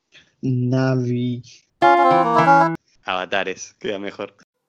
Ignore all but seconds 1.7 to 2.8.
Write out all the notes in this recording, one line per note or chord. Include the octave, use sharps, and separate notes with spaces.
C#4 F4
C#4
C4
E3
A#3
E3 E4
C#4
E4